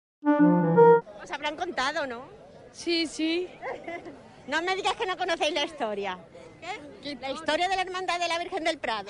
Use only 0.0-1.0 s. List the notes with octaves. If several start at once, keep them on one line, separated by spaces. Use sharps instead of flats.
D4
F3
E3
A#4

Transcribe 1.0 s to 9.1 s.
Os habrán contado, ¿no? Sí, sí. No me digas que no conocéis la historia. La historia de la hermandad de la Virgen del Prado.